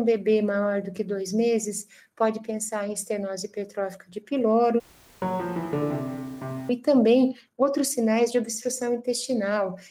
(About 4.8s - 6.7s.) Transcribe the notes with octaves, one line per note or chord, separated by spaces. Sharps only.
F#3
F3
E3
D3
C3
C3